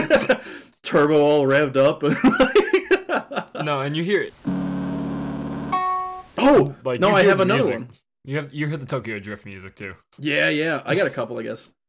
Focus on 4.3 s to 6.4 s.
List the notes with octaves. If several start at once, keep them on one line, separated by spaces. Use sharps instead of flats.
D2 F#3 C#4
F#4 C#6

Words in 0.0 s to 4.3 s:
turbo all revved up. no, and you hear it.